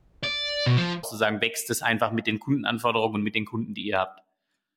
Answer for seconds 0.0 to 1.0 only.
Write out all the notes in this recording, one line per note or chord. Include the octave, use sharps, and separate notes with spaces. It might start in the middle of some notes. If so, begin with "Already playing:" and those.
D5
B2
F3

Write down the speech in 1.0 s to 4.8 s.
sozusagen, wächst es einfach mit den Kundenanforderungen und mit den Kunden, die ihr habt?